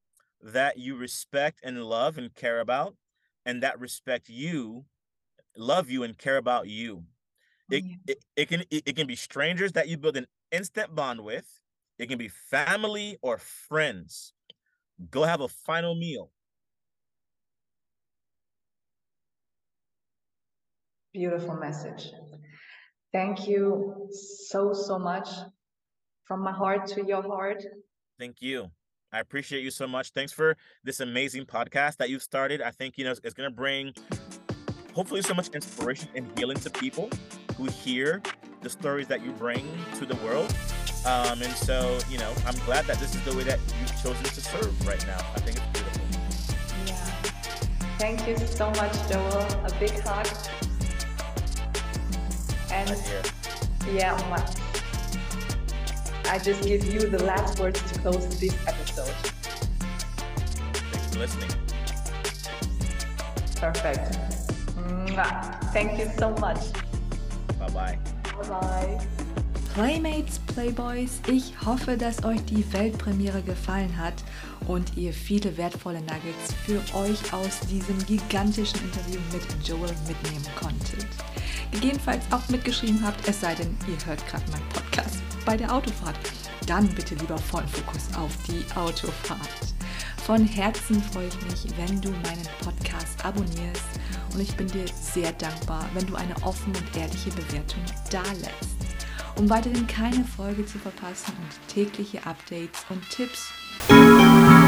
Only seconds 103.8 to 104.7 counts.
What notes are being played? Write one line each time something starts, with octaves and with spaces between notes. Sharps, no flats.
E3 A#3 C#4 G#4
G4
E3 A#3 C#4